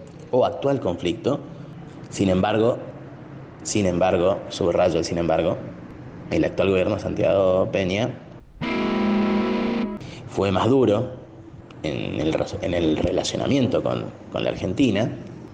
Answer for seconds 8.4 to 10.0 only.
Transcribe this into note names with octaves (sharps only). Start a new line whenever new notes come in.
G#3 A#3 C4 E4 F#4